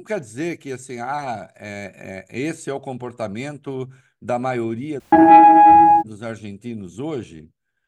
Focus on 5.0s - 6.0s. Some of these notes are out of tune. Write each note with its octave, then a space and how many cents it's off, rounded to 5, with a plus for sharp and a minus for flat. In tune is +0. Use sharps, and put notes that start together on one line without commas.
E4 -30 G#5 -5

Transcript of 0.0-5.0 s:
quer dizer que assim, ah, é, é, esse é o comportamento da maioria